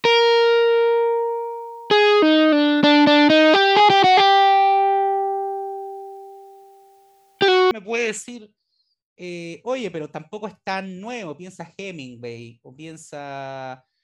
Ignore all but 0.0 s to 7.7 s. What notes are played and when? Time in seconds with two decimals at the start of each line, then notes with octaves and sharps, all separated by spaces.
0.05 A#4
1.91 G#4
2.22 D#4
2.52 D4
2.84 D4
3.07 D4
3.30 D#4
3.54 G4
3.77 G#4
3.90 G4
4.04 F#4
4.17 G4
7.42 G4
7.48 F#4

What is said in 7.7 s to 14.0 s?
me puede decir, eh, oye, pero tampoco es tan nuevo, piensa Hemingway o piensa